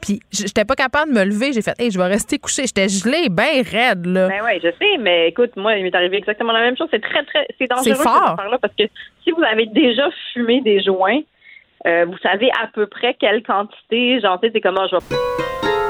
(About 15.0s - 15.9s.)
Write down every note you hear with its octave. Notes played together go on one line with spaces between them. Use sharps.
B4 C#5 B5
C5 D#5 F5
G#4 A4 F5 A#5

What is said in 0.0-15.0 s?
Puis j'étais pas capable de me lever. J'ai fait, hey, je vais rester couchée. J'étais gelée, bien raide, là. Ben oui, je sais. Mais écoute, moi, il m'est arrivé exactement la même chose. C'est très, très. C'est dangereux, cette affaire-là. Parce que si vous avez déjà fumé des joints, euh, vous savez à peu près quelle quantité, genre, tu sais, c'est comment je vais